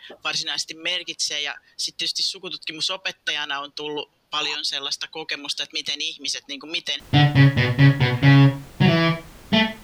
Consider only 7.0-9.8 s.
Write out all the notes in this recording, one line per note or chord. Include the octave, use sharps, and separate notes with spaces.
D3
C#3
B2
C#3
B2
C#3
F#3
E3
A3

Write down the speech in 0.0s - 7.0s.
varsinaisesti merkitsee. Ja sitten tietysti sukututkimusopettajana on tullut paljon sellaista kokemusta, että miten ihmiset, niin kuin miten